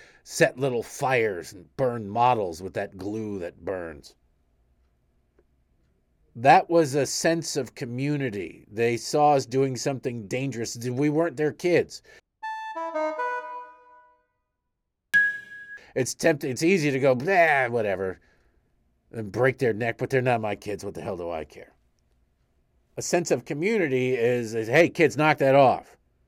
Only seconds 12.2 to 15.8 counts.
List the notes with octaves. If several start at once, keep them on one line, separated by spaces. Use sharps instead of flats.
A5
E4
D#4
B4
G#6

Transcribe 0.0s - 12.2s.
Set little fires and burn models with that glue that burns. That was a sense of community. They saw us doing something dangerous. We weren't their kids.